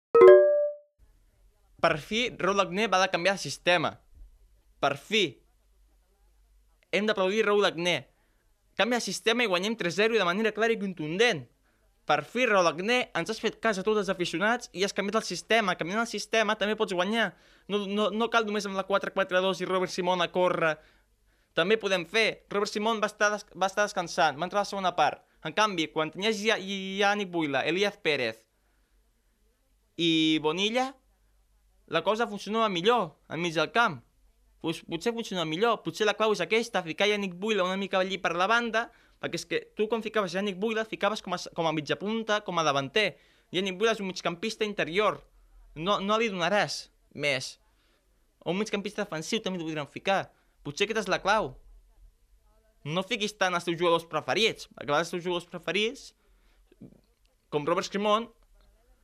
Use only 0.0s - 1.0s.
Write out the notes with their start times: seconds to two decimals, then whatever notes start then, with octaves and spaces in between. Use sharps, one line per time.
0.15 A#4
0.21 F#4
0.28 D5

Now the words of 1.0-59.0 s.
per fi Raúl Agné va de canviar de sistema. Per fi. Hem d'aplaudir Raúl Agné. Canvia de sistema i guanyem 3-0 de manera clara i contundent. Per fi, Raúl Agné, ens has fet cas a tots els aficionats i has canviat el sistema. Canviant el sistema també pots guanyar. No, no, no cal només amb la 4-4-2 i Robert Simón a córrer. També podem fer. Robert Simón va estar, va estar descansant, va entrar a la segona part. En canvi, quan tenies Yannick Buila, Elias Pérez i Bonilla, la cosa funcionava millor enmig del camp. Pues, potser funciona millor, potser la clau és aquesta, ficar Yannick Buila una mica allí per la banda perquè és que tu quan ficaves Yannick Buila ficaves com a, com a mitja punta, com a davanter. Yannick Buila és un migcampista interior. No, no li donaràs més. O un migcampista defensiu també t'ho podríem ficar. Potser aquesta és la clau. No fiquis tant els teus jugadors preferits, perquè els teus jugadors preferits, com Robert Simon,